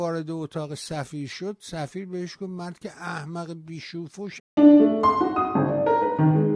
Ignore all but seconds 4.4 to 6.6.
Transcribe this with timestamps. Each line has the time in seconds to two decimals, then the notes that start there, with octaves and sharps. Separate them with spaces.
4.57 D4
4.79 A3
5.03 C6
5.21 F#4
5.36 D#6
5.55 G#1
5.68 D5
5.86 A#4
6.02 B4
6.19 D#3
6.34 G#3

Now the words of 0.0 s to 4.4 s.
وارد اتاق سفیر شد سفیر بهش گفت مرد که احمق بیشوفوش